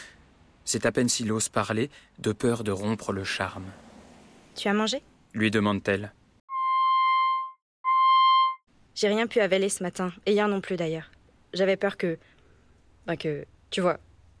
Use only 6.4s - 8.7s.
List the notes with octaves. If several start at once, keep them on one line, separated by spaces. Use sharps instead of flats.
C6
C6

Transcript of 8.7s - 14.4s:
J'ai rien pu avaler ce matin, et hier non plus d'ailleurs. J'avais peur que. Ben que. Tu vois.